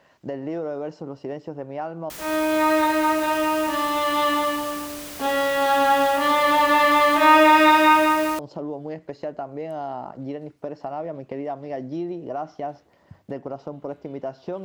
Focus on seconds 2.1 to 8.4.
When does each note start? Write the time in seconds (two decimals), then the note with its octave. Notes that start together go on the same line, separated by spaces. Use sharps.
2.21 D#4
3.21 D#4
3.70 D4
5.21 C#4
6.20 D4
7.19 D#4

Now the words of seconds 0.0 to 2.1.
del libro de versos Los silencios de mi alma.